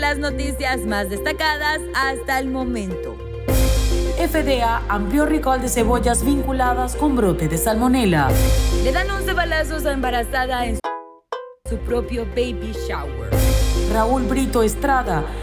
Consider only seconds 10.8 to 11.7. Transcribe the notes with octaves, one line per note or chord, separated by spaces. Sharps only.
E4 G#4 B4
B4 C5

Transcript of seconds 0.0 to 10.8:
las noticias más destacadas hasta el momento. FDA amplió recall de cebollas vinculadas con brote de salmonela. Le dan 11 balazos a embarazada en